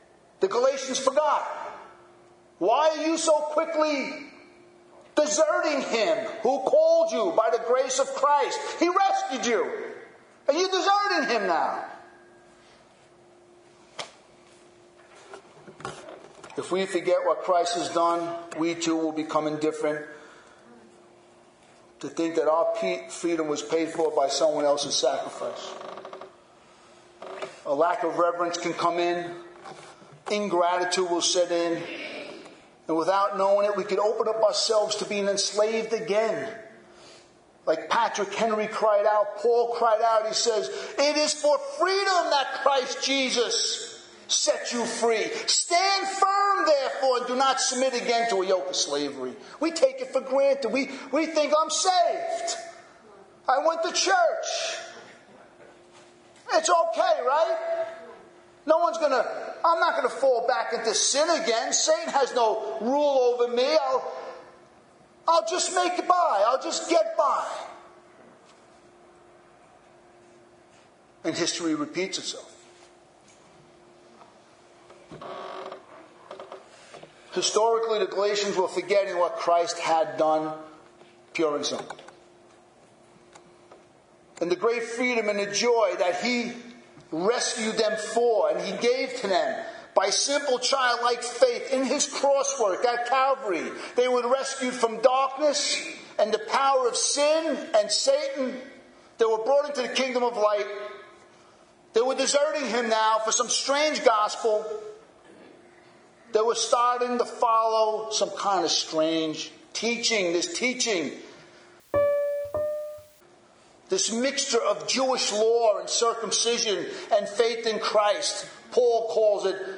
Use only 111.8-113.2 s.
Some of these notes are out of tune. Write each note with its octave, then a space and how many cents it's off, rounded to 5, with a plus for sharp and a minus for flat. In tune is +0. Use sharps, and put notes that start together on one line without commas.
D5 -35
D5 +40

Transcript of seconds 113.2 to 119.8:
this mixture of Jewish law and circumcision and faith in Christ. Paul calls it